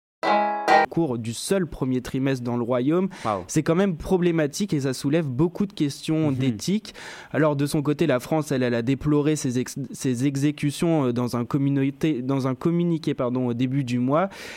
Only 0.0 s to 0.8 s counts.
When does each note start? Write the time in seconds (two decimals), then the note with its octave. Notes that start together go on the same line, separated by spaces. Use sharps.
0.23 G#3 C#4 E4
0.68 E3 G#3 G4 A#4